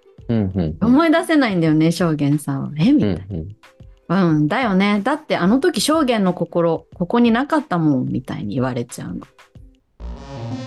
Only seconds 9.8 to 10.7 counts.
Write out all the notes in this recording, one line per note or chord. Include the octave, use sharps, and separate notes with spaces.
A#1
C#3
A#2
C4